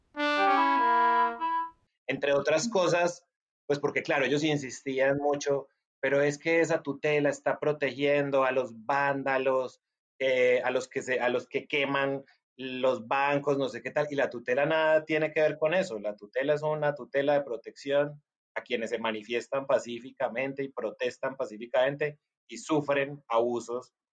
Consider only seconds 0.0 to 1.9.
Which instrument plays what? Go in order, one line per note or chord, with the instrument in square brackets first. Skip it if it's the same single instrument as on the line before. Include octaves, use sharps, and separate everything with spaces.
[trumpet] D4
[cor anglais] G4
[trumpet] C#4
[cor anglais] E4
[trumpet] A#3
[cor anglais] E4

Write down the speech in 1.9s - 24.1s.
Entre otras cosas, pues porque claro, ellos insistían mucho, pero es que esa tutela está protegiendo a los vándalos, eh, a, los que se, a los que queman los bancos, no sé qué tal, y la tutela nada tiene que ver con eso. La tutela es una tutela de protección a quienes se manifiestan pacíficamente y protestan pacíficamente y sufren abusos